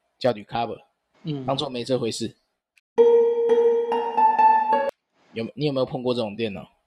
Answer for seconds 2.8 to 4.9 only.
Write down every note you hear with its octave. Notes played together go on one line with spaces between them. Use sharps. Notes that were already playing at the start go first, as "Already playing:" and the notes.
A#4
A#4
A#5
A5
A5
C#5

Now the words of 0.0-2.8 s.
叫 recover，嗯，当做没这回事。